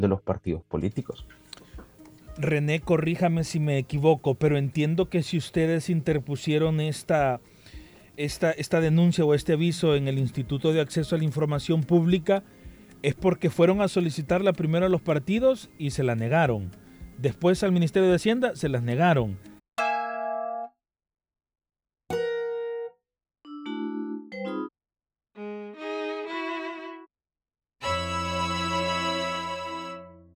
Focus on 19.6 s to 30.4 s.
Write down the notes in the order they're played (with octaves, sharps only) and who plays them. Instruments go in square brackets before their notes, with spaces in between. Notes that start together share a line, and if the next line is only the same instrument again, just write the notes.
[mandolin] A#3 E5 G#5
[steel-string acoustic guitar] A#4 F#5
[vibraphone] D4 E6
A3 D4 E4 F#4 A5
G3 B4 C5 G5
C4 D#4 F4 G#4 B5 D#6
[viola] G#3
D#4 G#4
E4 F#4
[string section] F2 E4 C#5 B5 E6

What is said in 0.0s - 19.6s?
de los partidos políticos. René, corríjame si me equivoco, pero entiendo que si ustedes interpusieron esta, esta, esta denuncia o este aviso en el Instituto de Acceso a la Información Pública, es porque fueron a solicitarla primero a los partidos y se la negaron. Después al Ministerio de Hacienda se las negaron.